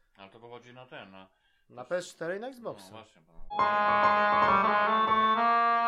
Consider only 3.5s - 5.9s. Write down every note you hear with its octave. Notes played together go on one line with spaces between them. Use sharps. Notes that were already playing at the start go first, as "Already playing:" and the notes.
Already playing: G#5
G#3 C6
C#6
C6
C#6
C6
G3 C#6
A3
G#3
A3
A3 C#6
A#3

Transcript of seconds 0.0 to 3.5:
Ale to wychodzi na ten, na, Na PS4 i na no Xboxa. właśnie, bo,